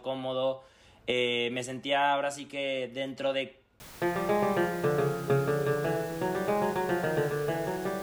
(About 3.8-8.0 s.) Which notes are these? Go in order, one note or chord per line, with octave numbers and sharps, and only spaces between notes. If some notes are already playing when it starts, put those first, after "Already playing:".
F3
G3
G#3
G3
F3
D3
C#3
C#3
D3
D3
E3
F#3
G3
G#3
F#3
F#3
F3
D#3
D3
D3
E3
F#3
G3